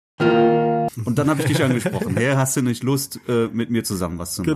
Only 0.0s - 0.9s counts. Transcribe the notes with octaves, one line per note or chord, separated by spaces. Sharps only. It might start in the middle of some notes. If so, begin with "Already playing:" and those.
D#3 A#3 F4